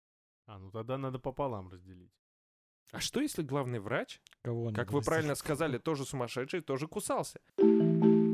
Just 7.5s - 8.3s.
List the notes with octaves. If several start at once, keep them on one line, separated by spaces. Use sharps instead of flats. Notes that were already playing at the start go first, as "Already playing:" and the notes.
A3 E4 G4
E3
A3 E4 G4